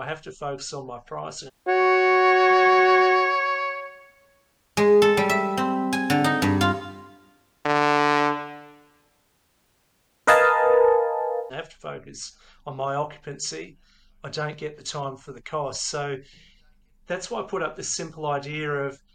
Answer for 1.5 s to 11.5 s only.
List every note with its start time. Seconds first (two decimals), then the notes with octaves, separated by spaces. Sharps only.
1.68 F#4 C#5
4.77 G#3
5.02 A4
5.17 G3
5.29 E5
5.57 C4
5.93 G#5
6.10 D3
6.24 D#4
6.42 G2
6.61 F4
7.65 D3
10.27 A#4 B4 D#5 F5 G#5 A5